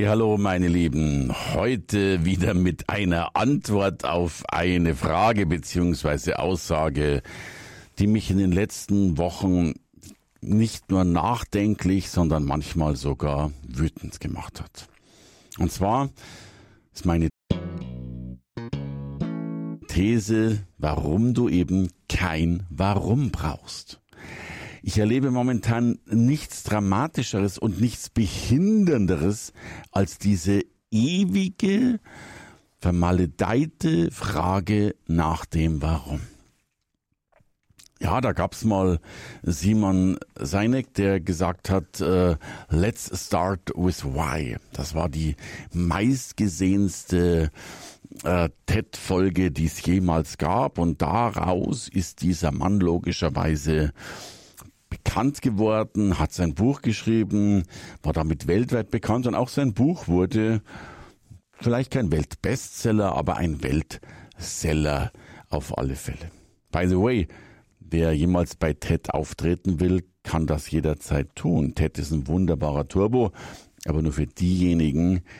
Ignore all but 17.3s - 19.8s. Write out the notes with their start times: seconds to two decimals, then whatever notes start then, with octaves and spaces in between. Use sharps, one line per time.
17.50 F2 E3 F#3
17.81 B1
18.57 A#2
18.73 C#2 C#3
19.20 E3 A3 A#3 C#4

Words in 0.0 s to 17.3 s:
hallo meine Lieben. Heute wieder mit einer Antwort auf eine Frage beziehungsweise Aussage, die mich in den letzten Wochen nicht nur nachdenklich, sondern manchmal sogar wütend gemacht hat. Und zwar ist meine